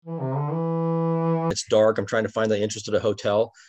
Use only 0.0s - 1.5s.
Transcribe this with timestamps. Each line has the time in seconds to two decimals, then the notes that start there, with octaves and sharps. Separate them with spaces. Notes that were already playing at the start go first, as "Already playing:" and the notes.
0.05 E3
0.20 C3
0.36 D3
0.51 E3